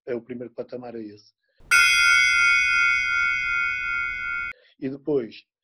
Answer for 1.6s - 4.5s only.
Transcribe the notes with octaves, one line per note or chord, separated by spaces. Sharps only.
F6 F#6 C7 C#7 D#7 E7